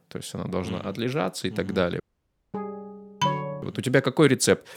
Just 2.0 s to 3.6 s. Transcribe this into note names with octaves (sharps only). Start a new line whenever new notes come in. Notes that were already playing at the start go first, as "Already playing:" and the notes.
G3 G#4
D3 F#3 C#5 B5